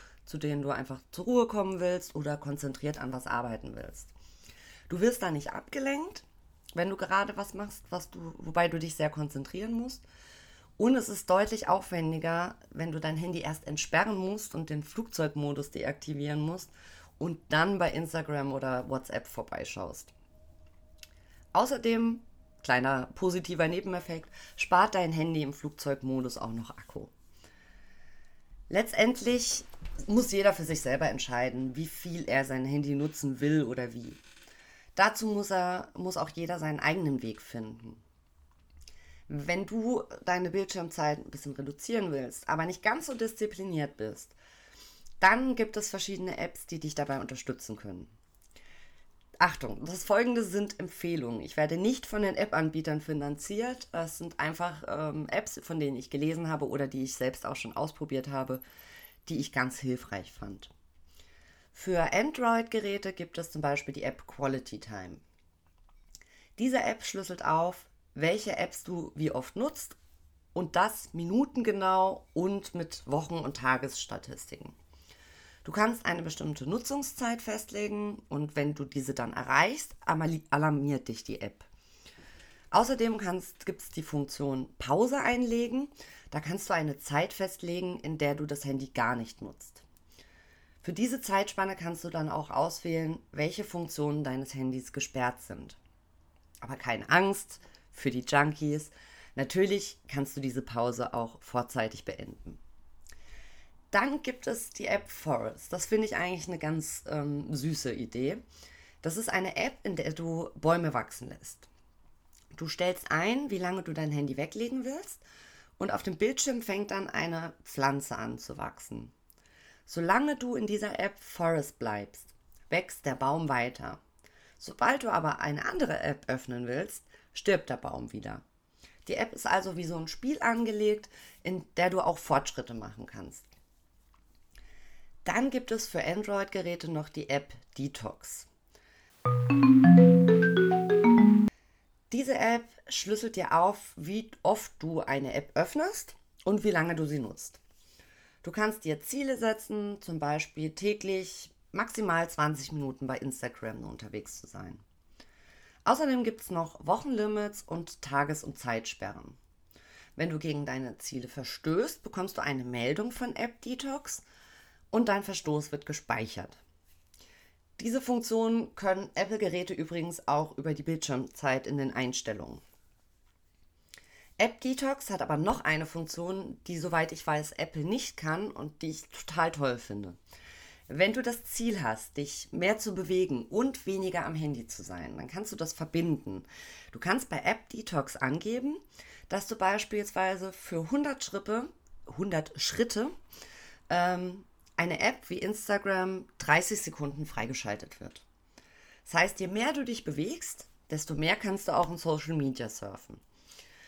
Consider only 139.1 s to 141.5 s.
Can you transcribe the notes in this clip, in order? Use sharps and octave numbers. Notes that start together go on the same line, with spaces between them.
B2
C#4
C4
F3
B4
A4
G6
F#4
F#5
G#4
A#3
G#3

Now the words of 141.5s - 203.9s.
Diese App schlüsselt dir auf, wie oft du eine App öffnest und wie lange du sie nutzt. Du kannst dir Ziele setzen, zum Beispiel täglich maximal 20 Minuten bei Instagram unterwegs zu sein. Außerdem gibt es noch Wochenlimits und Tages- und Zeitsperren. Wenn du gegen deine Ziele verstößt, bekommst du eine Meldung von App Detox und dein Verstoß wird gespeichert. Diese Funktion können Apple-Geräte übrigens auch über die Bildschirmzeit in den Einstellungen. App Detox hat aber noch eine Funktion, die soweit ich weiß Apple nicht kann und die ich total toll finde. Wenn du das Ziel hast, dich mehr zu bewegen und weniger am Handy zu sein, dann kannst du das verbinden. Du kannst bei App Detox angeben, dass du beispielsweise für 100 Schritte, 100 Schritte ähm, eine App wie Instagram 30 Sekunden freigeschaltet wird. Das heißt, je mehr du dich bewegst, desto mehr kannst du auch in Social Media surfen.